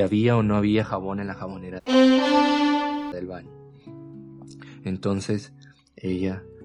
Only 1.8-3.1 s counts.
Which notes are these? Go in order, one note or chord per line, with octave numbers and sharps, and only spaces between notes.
C4
D4